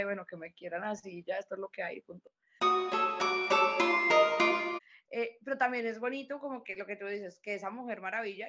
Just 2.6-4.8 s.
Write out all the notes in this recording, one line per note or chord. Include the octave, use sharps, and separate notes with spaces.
F#4 D#6
A4 C#5
F#4 D6
A4 C#5 D6
F4 C6
A#4 D#5
F4 D6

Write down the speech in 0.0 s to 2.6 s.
Ay, bueno, que me quieran así, ya esto es lo que hay, punto.